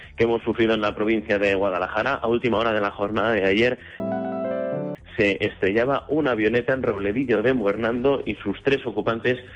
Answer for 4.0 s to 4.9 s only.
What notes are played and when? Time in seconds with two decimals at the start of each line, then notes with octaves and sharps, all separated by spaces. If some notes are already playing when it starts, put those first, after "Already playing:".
Already playing: A2 G3 C4 E4 E5
4.12 F#5
4.25 F#5
4.32 E5
4.44 C5
4.51 D5
4.72 D3 F#3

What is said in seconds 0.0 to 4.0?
que hemos sufrido en la provincia de Guadalajara. A última hora de la jornada de ayer